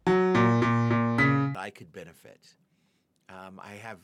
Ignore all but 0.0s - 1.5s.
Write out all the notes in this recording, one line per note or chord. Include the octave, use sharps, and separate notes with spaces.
F#3
A#2
A#2
A#2
C#3 B6